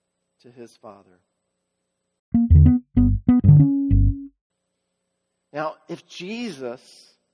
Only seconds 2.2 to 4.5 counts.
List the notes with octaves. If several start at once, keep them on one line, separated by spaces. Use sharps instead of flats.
A#3
E2 D3
B3
G1 B3
B3
G2 D3
C#4
G1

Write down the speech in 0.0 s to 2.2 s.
to his Father.